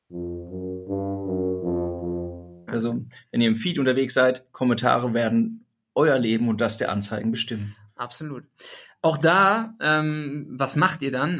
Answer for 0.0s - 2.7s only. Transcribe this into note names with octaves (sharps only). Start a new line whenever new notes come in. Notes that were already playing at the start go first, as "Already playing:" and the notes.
F2
F#2
G2
F#2
F2
F2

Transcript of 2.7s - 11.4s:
Also, wenn ihr im Feed unterwegs seid, Kommentare werden euer Leben und das der Anzeigen bestimmen. Absolut. Auch da, ähm, was macht ihr dann?